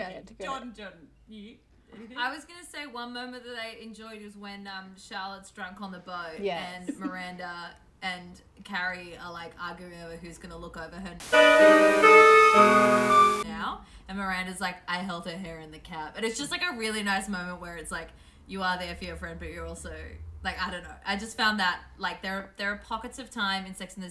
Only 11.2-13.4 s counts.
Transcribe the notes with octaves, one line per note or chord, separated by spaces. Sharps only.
D4 B4 D#5
G3 G#3 D#4
A4 D#6
B2 G#3
D6